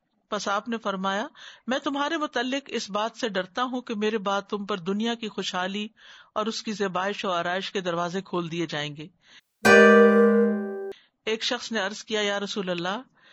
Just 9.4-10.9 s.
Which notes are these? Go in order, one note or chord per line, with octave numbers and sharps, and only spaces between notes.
G#3 G4 A#4 B4 D5